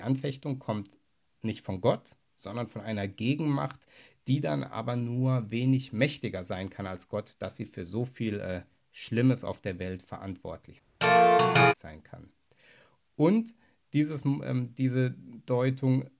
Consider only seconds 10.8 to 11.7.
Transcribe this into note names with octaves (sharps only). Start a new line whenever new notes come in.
F3 A3 A#3
F#3
E3 F3 G#4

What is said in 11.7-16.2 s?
sein kann. Und dieses, ähm, diese Deutung